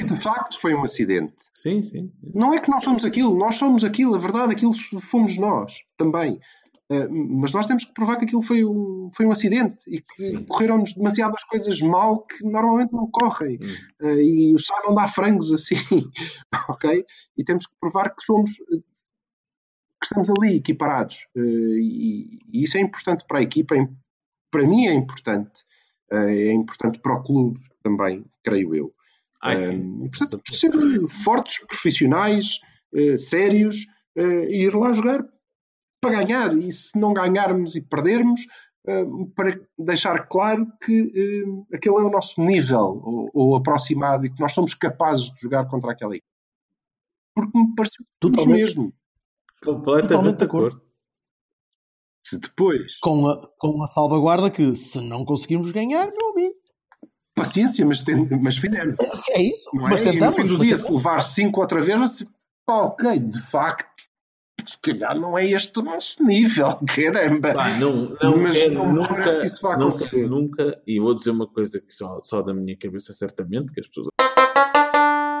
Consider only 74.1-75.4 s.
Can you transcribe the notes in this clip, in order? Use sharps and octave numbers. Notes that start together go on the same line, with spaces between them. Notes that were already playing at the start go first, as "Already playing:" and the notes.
C4
C4
C#4
D4
D4